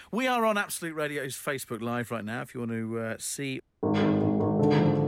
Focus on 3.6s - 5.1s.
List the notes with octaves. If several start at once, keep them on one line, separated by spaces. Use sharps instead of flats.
G#1
G#1
G#1
G#1
D3
F3